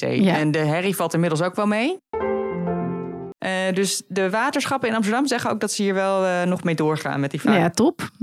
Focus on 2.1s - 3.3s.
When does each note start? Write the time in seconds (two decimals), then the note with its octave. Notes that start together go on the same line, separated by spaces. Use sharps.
2.13 A4
2.20 A3 G4 C5
2.51 F3
2.67 F4 A4
2.81 C3
3.12 G4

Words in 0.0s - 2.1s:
Ja. En de herrie valt inmiddels ook wel mee.